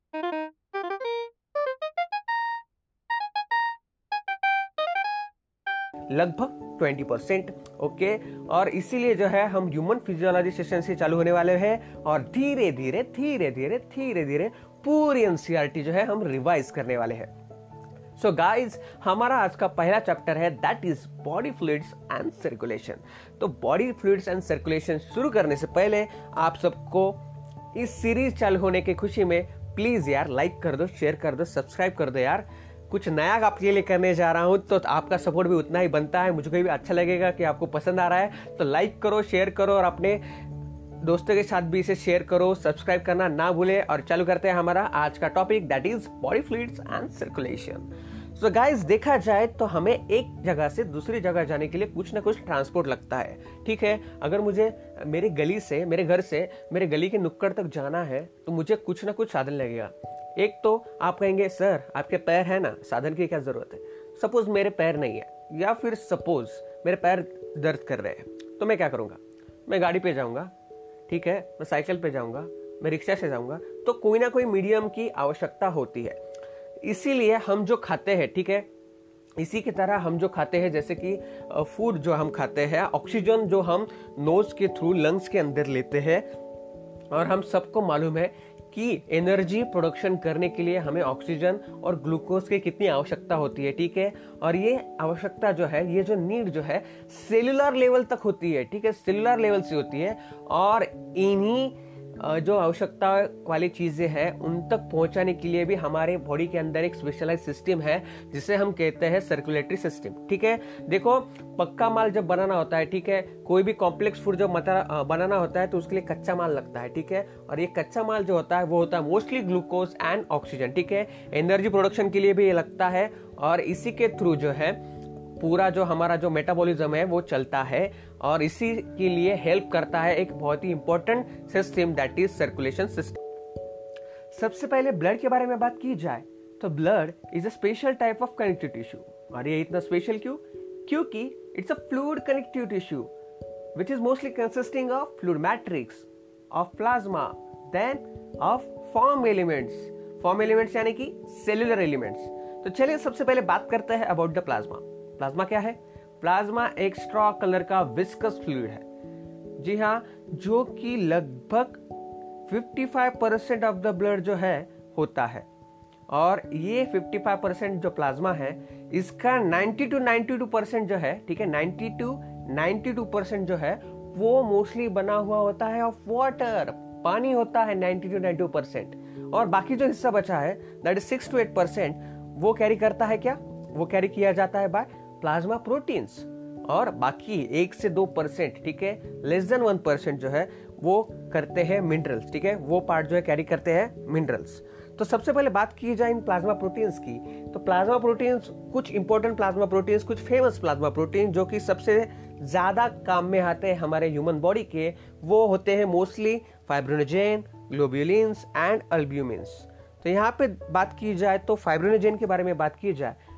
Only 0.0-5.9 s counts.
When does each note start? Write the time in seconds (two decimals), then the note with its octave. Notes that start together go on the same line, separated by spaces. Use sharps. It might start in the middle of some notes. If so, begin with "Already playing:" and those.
0.13 D#4
0.23 F4
0.32 D#4
0.74 G4
0.83 F4
0.90 G4
1.00 C5
1.04 A#4
1.55 D5
1.66 C5
1.82 D#5
1.97 F5
2.12 G#5
2.28 A#5
3.10 A#5
3.20 G#5
3.36 G#5
3.51 A#5
4.12 G#5
4.28 G5
4.43 G5
4.78 D#5
4.87 F5
4.95 G5
5.04 G#5
5.67 G5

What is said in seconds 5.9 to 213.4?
लगभग ट्वेंटी परसेंट ओके और इसीलिए जो है, हम ह्यूमन फिजियोलॉजी सेशन से चालू होने वाले हैं, और धीरे धीरे धीरे धीरे धीरे धीरे पूरी एनसीआरटी जो है, हम रिवाइज करने वाले हैं। सो so गाइज़ हमारा आज का पहला चैप्टर है that is body fluids and circulation तो बॉडी फ्लूइड्स एंड सर्कुलेशन शुरू करने से पहले आप सबको इस सीरीज़ चालू होने की खुशी में प्लीज़ यार लाइक कर दो शेयर कर दो सब्सक्राइब कर दो यार। कुछ नया आपके लिए करने जा रहा हूँ तो आपका सपोर्ट भी उतना ही बनता है। मुझे भी अच्छा लगेगा कि आपको पसंद आ रहा है तो लाइक करो शेयर करो और अपने दोस्तों के साथ भी इसे शेयर करो सब्सक्राइब करना ना भूले और चालू करते हैं हमारा आज का topic that is body fluids and circulation so guys देखा जाए तो हमें एक जगह से दूसरी जगह जाने के लिए कुछ ना कुछ ट्रांसपोर्ट लगता है, ठीक है? अगर मुझे, मेरी गली से, मेरे घर से, मेरे गली के नुक्कड़ तक जाना है तो मुझे कुछ ना कुछ साधन लगेगा। एक तो आप कहेंगे, सर, आपके पैर है ना, साधन की क्या ज़रूरत है? सपोज़ मेरे पैर नहीं है, या फिर सपोज़ मेरे पैर दर्द कर रहे हैं तो मैं क्या करूँगा? मैं गाड़ी पे जाऊँगा ठीक है, मैं साइकिल पे जाऊँगा, मैं रिक्शा से जाऊँगा तो कोई ना कोई मीडियम की आवश्यकता होती है। इसीलिए हम जो खाते हैं, ठीक है, इसी की तरह हम जो खाते हैं, जैसे कि फ़ूड जो हम खाते हैं ऑक्सीजन जो हम नोज़ के थ्रू लंग्स के अंदर लेते हैं, और हम सबको मालूम है कि एनर्जी प्रोडक्शन करने के लिए हमें ऑक्सीजन और ग्लूकोज की कितनी आवश्यकता होती है, ठीक है? और ये आवश्यकता जो है, ये जो नीड जो है सेलुलर लेवल तक होती है, ठीक है? सेलुलर लेवल से होती है और इन्हीं जो आवश्यकता वाली चीज़ें हैं, उन तक पहुँचाने के लिए भी हमारे बॉडी के अंदर एक स्पेशलाइज सिस्टम है, जिसे हम कहते हैं सर्कुलेटरी सिस्टम ठीक है? देखो, पक्का माल जब बनाना होता है, ठीक है? कोई भी कॉम्प्लेक्स फ़ूड जब मता बनाना होता है तो उसके लिए कच्चा माल लगता है, ठीक है? और ये कच्चा माल जो होता है, वो होता है मोस्टली ग्लूकोज एंड ऑक्सीजन ठीक है? एनर्जी प्रोडक्शन के लिए भी ये लगता है, और इसी के थ्रू जो है पूरा जो हमारा जो मेटाबॉलिज्म है, वो चलता है और इसी के लिए हेल्प करता है एक बहुत ही important system that is circulation system सबसे पहले ब्लड के बारे में बात की जाए तो blood is a special type of connective tissue और ये इतना स्पेशल क्यों? क्योंकि it's a fluid connective tissue which is mostly consisting of fluid matrix of plasma then of form elements form elements यानी कि सेल्यूलर एलिमेंट्स तो चलिए सबसे पहले बात करते हैं अबाउट द प्लाज्मा प्लाज्मा क्या है? प्लाज्मा एक स्ट्रॉ कलर का विस्कस फ्लूइड है। जी हाँ जो कि लगभग 55 परसेंट ऑफ़ द ब्लड जो है, होता है। और ये 55 परसेंट जो प्लाज्मा है, इसका 90 टू 92 परसेंट जो है, ठीक है 90 टू 92 परसेंट जो है, वो मोस्टली बना हुआ होता है ऑफ़ वाटर पानी होता है 90 टू 92 परसेंट और बाकी जो हिस्सा बचा है that is six to eight percent वो कैरी करता है क्या? वो कैरी किया जाता है बाय प्लाज्मा प्रोटीन्स। और बाकी एक से दो परसेंट, ठीक है, लेस देन वन परसेंट जो है, वो करते हैं मिनरल्स, ठीक है, वो पार्ट जो है कैरी करते हैं मिनरल्स। तो सबसे पहले बात की जाए इन प्लाज्मा प्रोटीन्स की तो प्लाज्मा प्रोटीन्स, कुछ इंपॉर्टेंट प्लाज्मा प्रोटीन्स, कुछ फ़ेमस प्लाज्मा प्रोटीन जो कि सबसे ज़्यादा काम में आते हैं हमारे ह्यूमन बॉडी के, वो होते हैं मोस्टली फाइब्रोनोजेन ग्लोब्यूलिन्स एंड अल्ब्यूमिन्स तो यहाँ पे बात की जाए तो फाइब्रोनोजेन के बारे में बात की जाए